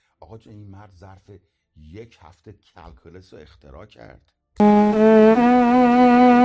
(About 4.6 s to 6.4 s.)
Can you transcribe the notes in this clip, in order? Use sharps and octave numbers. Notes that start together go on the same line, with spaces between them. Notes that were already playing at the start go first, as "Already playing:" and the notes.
Already playing: G#3
A3
B3